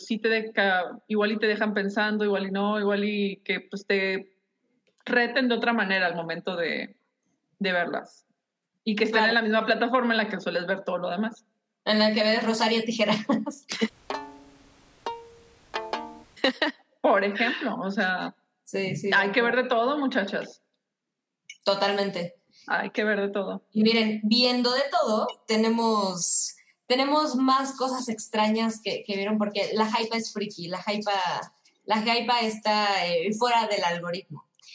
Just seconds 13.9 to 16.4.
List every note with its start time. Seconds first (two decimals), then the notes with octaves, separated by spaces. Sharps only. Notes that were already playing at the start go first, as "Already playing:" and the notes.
14.10 C#3 D4
15.06 A#4
15.74 F3 A3
15.93 A#3 D4 D#4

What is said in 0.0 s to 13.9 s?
sí te deja, igual y te dejan pensando, igual y no, igual y que pues te reten de otra manera al momento de, de verlas. Y que estén en la misma plataforma en la que sueles ver todo lo demás. En la que ves Rosario Tijeras.